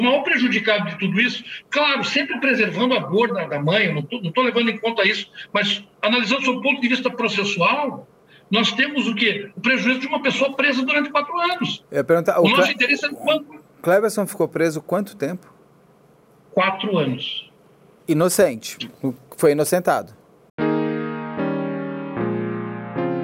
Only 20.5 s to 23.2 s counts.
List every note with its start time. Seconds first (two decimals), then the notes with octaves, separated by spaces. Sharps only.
20.58 D#3 A#3 D#4 G#4
21.37 D#3 G3 C#4
22.16 A#2 F3 G#3
22.96 C#3 F3 C4 F4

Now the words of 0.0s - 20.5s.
O maior prejudicado de tudo isso, claro, sempre preservando a dor da, da mãe, não estou levando em conta isso, mas analisando do ponto de vista processual, nós temos o quê? O prejuízo de uma pessoa presa durante quatro anos. O, o nosso Cle... interesse é quanto? Cleverson ficou preso quanto tempo? Quatro anos. Inocente. Foi inocentado.